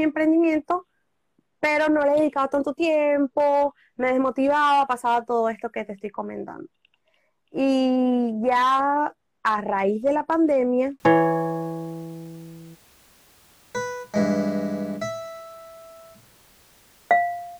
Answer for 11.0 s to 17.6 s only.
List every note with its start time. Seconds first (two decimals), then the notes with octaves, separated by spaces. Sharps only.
11.05 E3 C#5
13.75 B4
14.14 G2 E3 G#3
15.02 E5
17.11 F5